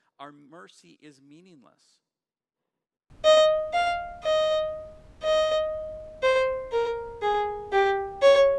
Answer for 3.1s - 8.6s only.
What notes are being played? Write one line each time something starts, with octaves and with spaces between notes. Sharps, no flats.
D#5
F5
D#5
D#5
C5
A#4
G#4
G4
C#5